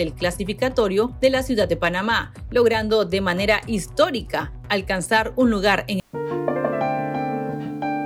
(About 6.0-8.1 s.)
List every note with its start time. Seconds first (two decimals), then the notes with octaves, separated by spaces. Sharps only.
6.13 D3 A#4
6.31 D3 F4
6.48 C4 D5
6.56 C5
6.64 A3 D5
6.72 E5
6.81 D3 G5
6.98 D3
7.14 C4 G5
7.31 A3
7.49 D3
7.66 D3
7.82 D4 G5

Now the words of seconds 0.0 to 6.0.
del clasificatorio de la ciudad de Panamá, logrando de manera histórica alcanzar un lugar en